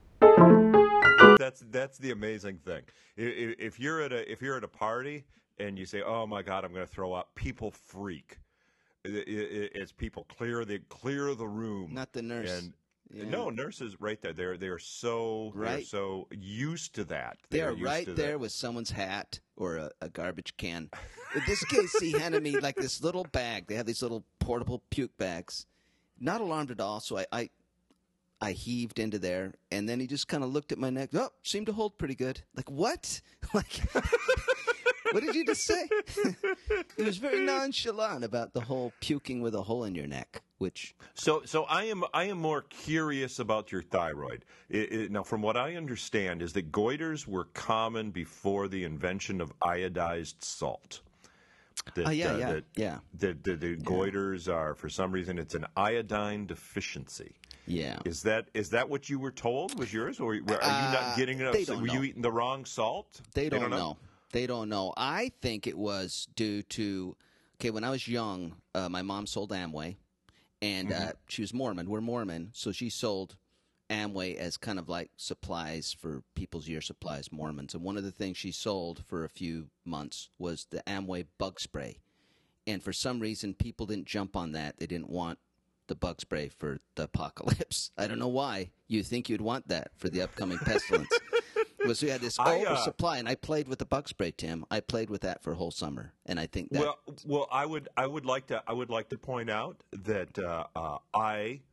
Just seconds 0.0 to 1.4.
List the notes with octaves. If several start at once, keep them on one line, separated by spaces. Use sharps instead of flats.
G#4 A4 D#5
F3 E4
A3
G#4
F6 B6
G#3 F#4 B4 D6 F#6 F7